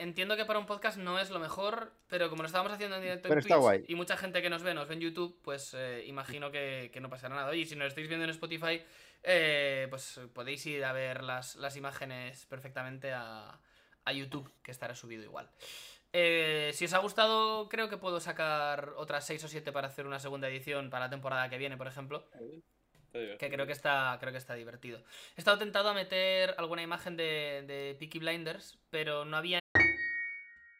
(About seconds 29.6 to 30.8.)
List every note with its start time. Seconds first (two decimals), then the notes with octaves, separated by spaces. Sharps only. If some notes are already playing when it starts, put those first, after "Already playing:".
29.75 A#6 C#7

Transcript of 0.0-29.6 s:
entiendo que para un podcast no es lo mejor, pero como lo estábamos haciendo en directo en Pero Twitch guay. y mucha gente que nos ve nos ve en YouTube, pues eh, imagino que, que no pasará nada. Oye, y si nos estáis viendo en Spotify, eh, pues podéis ir a ver las, las imágenes perfectamente a, a YouTube, que estará subido igual. Eh, si os ha gustado, creo que puedo sacar otras 6 o 7 para hacer una segunda edición para la temporada que viene, por ejemplo. Que creo que está, creo que está divertido. He estado tentado a meter alguna imagen de, de Peaky Blinders, pero no había